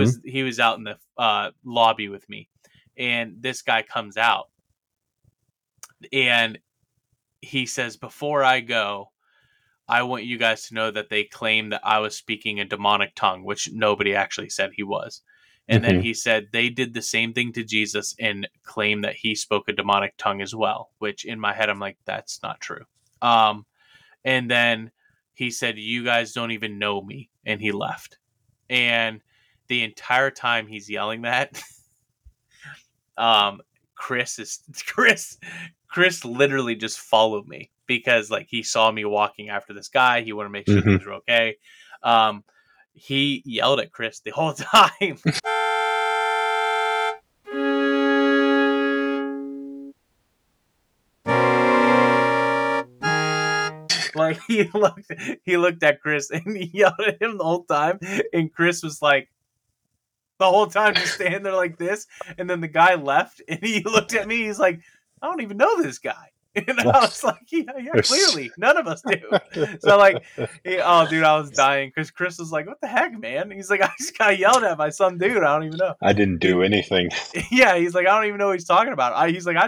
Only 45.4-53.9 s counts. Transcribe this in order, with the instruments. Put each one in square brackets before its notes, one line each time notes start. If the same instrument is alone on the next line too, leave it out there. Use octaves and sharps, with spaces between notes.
[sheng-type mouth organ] A4 F5 G5
[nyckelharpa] C#4 G#4
[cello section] B2 C5 [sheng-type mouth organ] C#4 A#4 D5
[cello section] D#3 [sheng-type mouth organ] G#4 G#5 F6